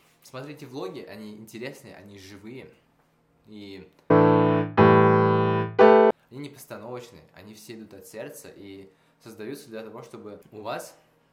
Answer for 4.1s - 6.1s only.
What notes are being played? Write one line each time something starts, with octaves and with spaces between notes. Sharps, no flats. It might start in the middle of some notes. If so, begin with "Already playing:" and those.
Already playing: A2 E3 A3 D4
A2 E3 G3
A3 G4 B4